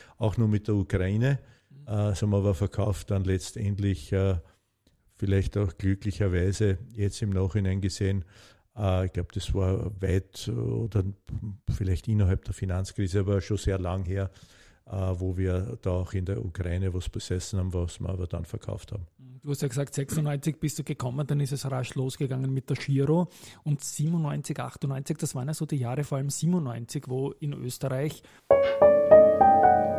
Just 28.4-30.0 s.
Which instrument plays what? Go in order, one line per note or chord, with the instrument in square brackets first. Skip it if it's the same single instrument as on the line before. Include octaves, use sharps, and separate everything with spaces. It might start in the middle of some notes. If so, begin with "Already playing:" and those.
[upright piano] C#5
D5
D#5
G5
F#5